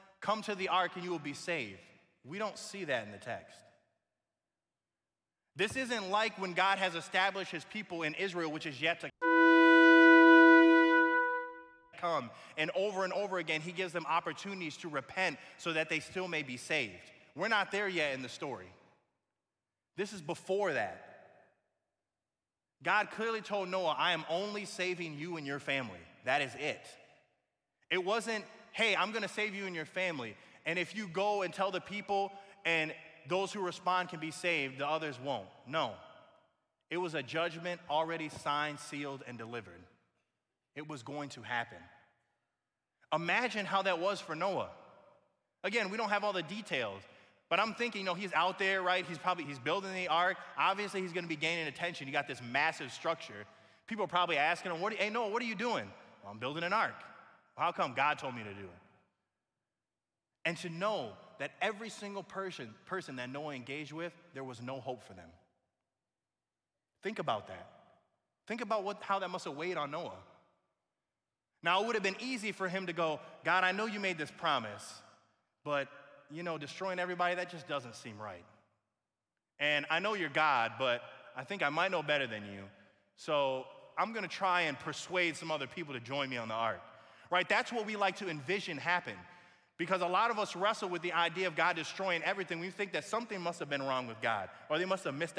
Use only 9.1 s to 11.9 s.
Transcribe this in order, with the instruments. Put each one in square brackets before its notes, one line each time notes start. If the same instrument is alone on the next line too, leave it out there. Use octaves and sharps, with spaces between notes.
[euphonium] E4 [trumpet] B4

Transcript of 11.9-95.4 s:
come. And over and over again, he gives them opportunities to repent so that they still may be saved. We're not there yet in the story. This is before that. God clearly told Noah, I am only saving you and your family. That is it. It wasn't, hey, I'm gonna save you and your family. And if you go and tell the people and those who respond can be saved, the others won't. No. It was a judgment already signed, sealed, and delivered. It was going to happen. Imagine how that was for Noah. Again, we don't have all the details, but I'm thinking, you know, he's out there, right? He's probably he's building the ark. Obviously, he's going to be gaining attention. You got this massive structure. People are probably asking him, what "Hey Noah, what are you doing?" Well, I'm building an ark. How come God told me to do it? And to know that every single person, person that Noah engaged with, there was no hope for them. Think about that. Think about what, how that must have weighed on Noah. Now, it would have been easy for him to go, God, I know you made this promise, but, you know, destroying everybody, that just doesn't seem right. And I know you're God, but I think I might know better than you. So I'm going to try and persuade some other people to join me on the ark. Right? That's what we like to envision happen. Because a lot of us wrestle with the idea of God destroying everything. We think that something must have been wrong with God, or they must have missed